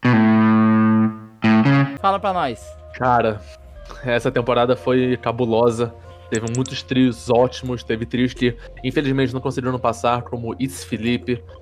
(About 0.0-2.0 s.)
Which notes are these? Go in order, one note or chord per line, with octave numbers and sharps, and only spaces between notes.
B2
A2
A2
C#3